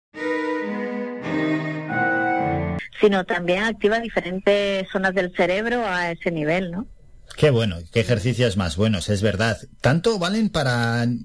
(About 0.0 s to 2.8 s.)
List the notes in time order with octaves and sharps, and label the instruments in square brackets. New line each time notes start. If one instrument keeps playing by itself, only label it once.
[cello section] D#4 A#4 B4
G#3 B3
C3 D#3 D#4
[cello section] A#2 [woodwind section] C4 E4 F#5
[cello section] F2 A2 D3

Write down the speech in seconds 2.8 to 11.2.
sino también activa diferentes zonas del cerebro a ese nivel, ¿no? Qué bueno, qué ejercicios más buenos, es verdad. Tanto valen para,